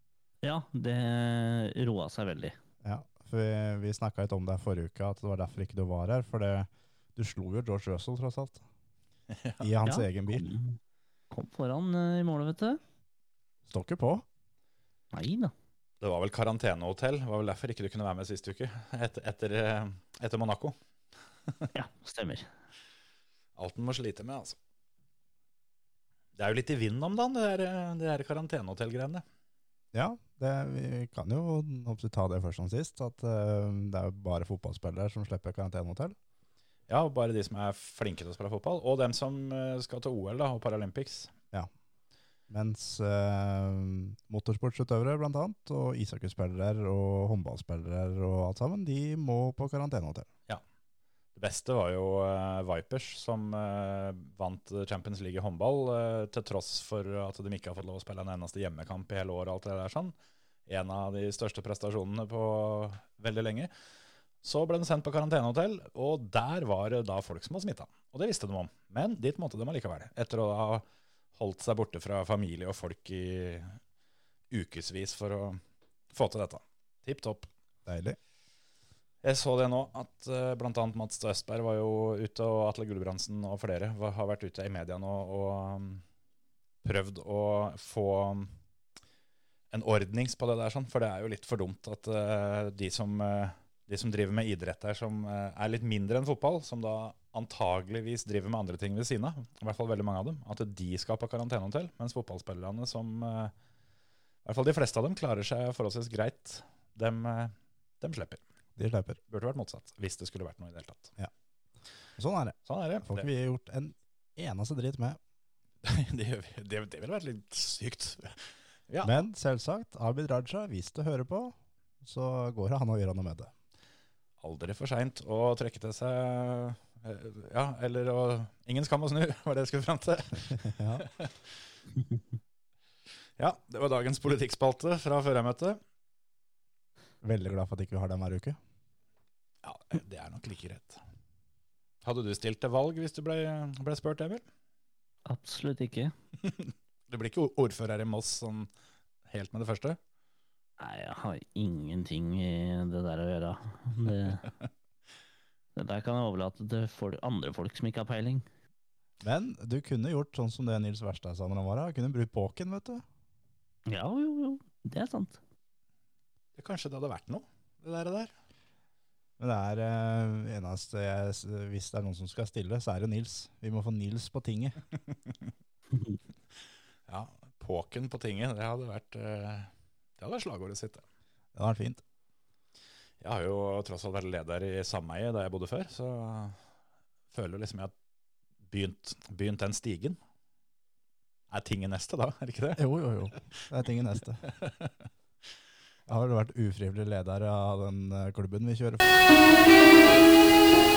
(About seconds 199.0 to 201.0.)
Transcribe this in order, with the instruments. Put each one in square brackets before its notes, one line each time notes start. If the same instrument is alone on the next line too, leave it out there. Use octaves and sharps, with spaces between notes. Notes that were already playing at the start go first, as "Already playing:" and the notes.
Already playing: [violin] F#4
[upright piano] D#4
E4
[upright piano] E4 [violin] G4
[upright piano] D#4
E4
[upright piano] E4 [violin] G#4
[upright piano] F4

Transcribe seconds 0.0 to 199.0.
Ja, det roa seg veldig. Ja, for vi, vi snakka litt om det forrige uke, at det var derfor ikke du var her. For det, du slo jo George Russell, tross alt. I hans Ja, egen bil. Kom, kom foran uh, i målet, vet du. Står ikke på. Nei da. Det var vel karantenehotell. Det var vel derfor ikke du kunne være med sist uke. Etter, etter, eh, etter Monaco. Ja, stemmer. Alt en må slite med, altså. Det er jo litt i vinden om dagen, det der, det der karantenehotellgreiene. Ja, det, vi kan jo håper ta det først som sist. At uh, det er bare fotballspillere som slipper karantenehotell. Ja, bare de som er flinke til å spille fotball. Og dem som eh, skal til OL da, og Paralympics. Ja. Mens eh, motorsportsutøvere blant annet, og ishockeyspillere og håndballspillere og alt sammen, de må på karantenehotell. Det beste var jo eh, Vipers, som eh, vant Champions League i håndball, eh, til tross for at de ikke har fått lov å spille en eneste hjemmekamp i hele år. alt det der sånn. En av de største prestasjonene på veldig lenge. Så ble de sendt på karantenehotell, og der var det da folk som var smitta. Og det visste de om. Men dit måtte de allikevel. Etter å ha holdt seg borte fra familie og folk i ukevis for å få til dette. Tipp topp. Deilig. Jeg så det nå, at uh, bl.a. Mats Østberg var jo ute, og Atle Gulbrandsen og flere har vært ute i media nå og um, prøvd å få um, en ordnings på det der, sånn, for det er jo litt for dumt at uh, de, som, uh, de som driver med idrett her, som er litt mindre enn fotball, som da antageligvis driver med andre ting ved siden av, i hvert fall veldig mange av dem, at de skal på karantenehotell, mens fotballspillerne som i hvert fall de fleste av dem klarer seg forholdsvis greit, dem, dem slipper. De slipper. Burde vært motsatt, hvis det skulle vært noe i det hele tatt. Sånn er det. Sånn er det. Får ikke vi gjort en eneste dritt med. det, det, det ville vært litt sykt. Ja, Men selvsagt, Abid Raja, hvis du hører på, så går det an å gjøre noe med det. aldri for seint å trekke til seg eh, Ja, eller å Ingen skam å snu, var det jeg skulle fram til. Ja. Ja, det var dagens politikkspalte fra førermøtet. Veldig glad for at ikke vi har den hver uke. Ja, det er nok like greit. Hadde du stilt til valg hvis du ble, ble spurt, Emil? Absolutt ikke. Du blir ikke ordfører i Moss sånn helt med det første? Nei, jeg har ingenting i det der å gjøre. Det, det der kan jeg overlate til folk, andre folk som ikke har peiling. Men du kunne gjort sånn som det Nils Verstad sa når han var her. Kunne brukt påken, vet du. Ja, jo, jo. Det er sant. Ja, kanskje det hadde vært noe, det der. der. Men det er eh, eneste jeg, Hvis det er noen som skal stille, så er det Nils. Vi må få Nils på tinget. Ja, Påken på tinget, det hadde vært eh, Det hadde vært slagordet sitt. det. Det hadde vært fint. Jeg har jo tross alt vært leder i sameie da jeg bodde før, så føler liksom jeg har begynt, begynt den stigen. Er tinget neste, da? Er det ikke det? Jo, jo, jo. Det er tinget neste. Jeg har vel vært ufrivillig leder av den eh, klubben vi kjører